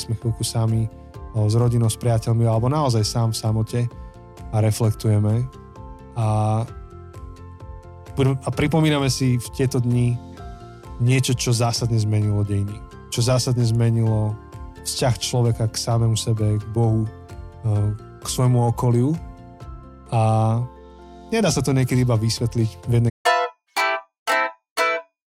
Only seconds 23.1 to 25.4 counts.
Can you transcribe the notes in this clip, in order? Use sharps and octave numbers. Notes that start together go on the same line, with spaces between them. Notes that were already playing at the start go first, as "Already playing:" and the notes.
F4 B4 E5 A5
A3 E4 G4
A3 C4 E4
A3 E4 B4